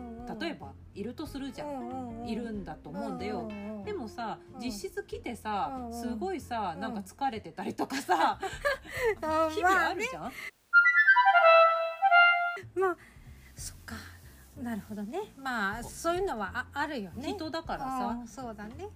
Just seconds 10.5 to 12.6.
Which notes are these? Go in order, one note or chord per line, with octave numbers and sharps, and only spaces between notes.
F6
B6
A6
G6
B5
G5
F5
E5
G5
F5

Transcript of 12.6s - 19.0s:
まあそっかなるほどね。まあそういうのはああるよね。人だからさ。うんそうだね。